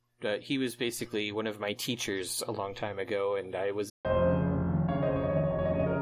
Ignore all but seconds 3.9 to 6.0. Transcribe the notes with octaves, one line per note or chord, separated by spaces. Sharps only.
F1 C5 D#5
C#3
F1
D#2
C#3 C#5 F5
C5 D#5
F1
C#5
D#5
D#2 C#5
D#5
C#5
F1 D#5
C#5
D#5
C#3 C#5
D#5
A#4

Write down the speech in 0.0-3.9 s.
Uh, he was basically one of my teachers a long time ago, and I was